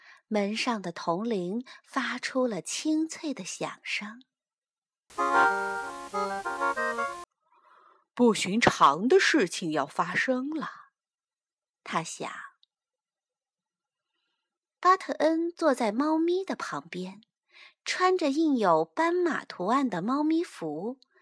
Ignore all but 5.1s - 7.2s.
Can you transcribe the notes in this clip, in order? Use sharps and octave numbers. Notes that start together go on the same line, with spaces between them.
C#4 F4 G#4
G4 A#4
G3
C#4 F4
G3 G#4
G4
C#4 F4 G4 A#4
A#4 C#5
A#3 C5 D#5
C#5 F5
F4